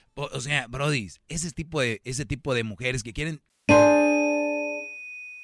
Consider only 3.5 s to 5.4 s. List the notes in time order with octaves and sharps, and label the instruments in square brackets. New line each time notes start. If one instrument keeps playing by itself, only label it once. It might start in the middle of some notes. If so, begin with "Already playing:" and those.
[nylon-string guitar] D4 G#4 C5 [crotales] D#7